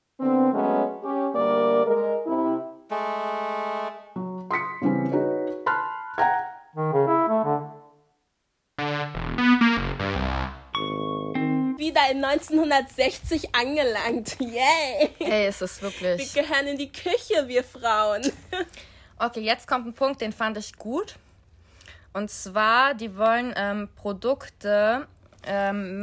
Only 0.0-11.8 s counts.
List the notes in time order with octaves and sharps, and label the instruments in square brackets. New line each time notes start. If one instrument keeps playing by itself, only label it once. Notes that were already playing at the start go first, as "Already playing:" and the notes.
[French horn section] D3 B3 C4
F#3 G#3 A3 B3 C#4
C#4 G4
D2 G3 A#3 A#4 D5
G#3 A#4
C3 E4
[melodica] G#3 A3
[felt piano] F#3
C6 D#6 B6 C#7
C#3 E3 G3 C4 C#4
D#4 F#4 G#4 B4 C#5
A5 B5 C6 F6 F#6
F#5 G5 A#5 G#6
[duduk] D#3
C#3
E4
A3
D3
[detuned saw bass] D3
E1
B3
A#3
F#1
G2
C2
[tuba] G#1 [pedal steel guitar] C#6
[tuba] D#3 [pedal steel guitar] C4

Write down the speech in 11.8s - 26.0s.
wieder in 1960 angelangt. Yay. Ey, es ist Wir wirklich. gehören in die Küche, wir Frauen. Okay, jetzt kommt ein Punkt, den fand ich gut. Und zwar, die wollen ähm, Produkte ähm,